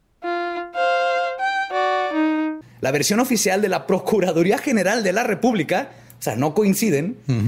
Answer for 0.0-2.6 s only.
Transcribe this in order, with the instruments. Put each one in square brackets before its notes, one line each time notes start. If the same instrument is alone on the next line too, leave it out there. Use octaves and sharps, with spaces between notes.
[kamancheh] F4
C5 F5
G5
F#4 D5
D#4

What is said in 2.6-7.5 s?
la versión oficial de la Procuraduría General de la República, o sea, no coinciden,